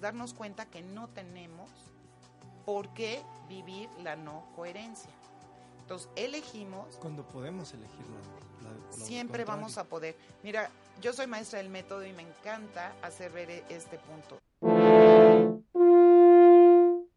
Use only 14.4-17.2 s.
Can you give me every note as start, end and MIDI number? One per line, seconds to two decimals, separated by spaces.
14.64 15.53 50
14.64 15.53 52
14.64 15.53 53
14.64 15.53 57
15.77 16.98 65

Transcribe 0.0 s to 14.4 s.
darnos cuenta que no tenemos por qué vivir la no coherencia. Entonces, elegimos... Cuando podemos elegir la, Siempre vamos a poder. Mira, yo soy maestra del método y me encanta hacer ver este punto.